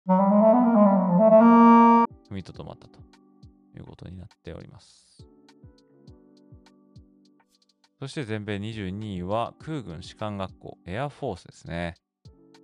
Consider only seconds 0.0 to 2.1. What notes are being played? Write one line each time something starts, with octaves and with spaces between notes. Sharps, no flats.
F#3
G3
G#3
A3
B3
A#3
G#3
G3
F#3
F3
A3
A3
A#3